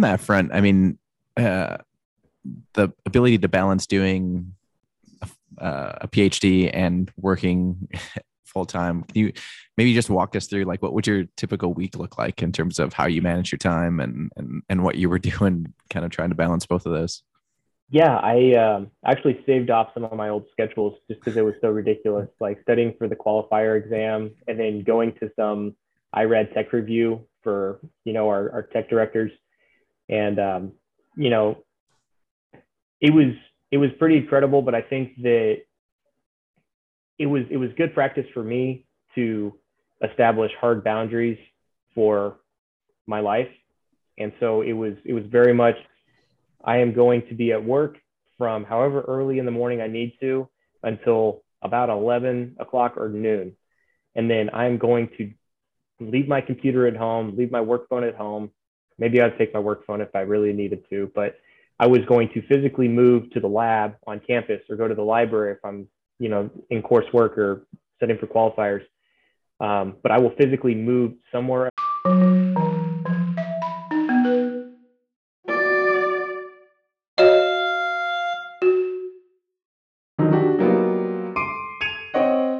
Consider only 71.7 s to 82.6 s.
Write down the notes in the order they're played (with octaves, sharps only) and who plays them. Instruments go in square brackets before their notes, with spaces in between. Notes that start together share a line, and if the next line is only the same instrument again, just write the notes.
[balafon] D6
F#3
F#3
E3
F3
E5
B5
D#4
B3
B4
[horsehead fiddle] F#4 D5
[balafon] F#4 C#5 D#5 [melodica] F5
[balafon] F#4
[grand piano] D3 D#3 F3 F#3 D#4
D4 F#4 G4
F#3 G3 A#3 B3 D#4 F4
C6 D6 C7 D7 D#7
G#6 C#7 D#7 F7
C4 C#5 D#5 F#5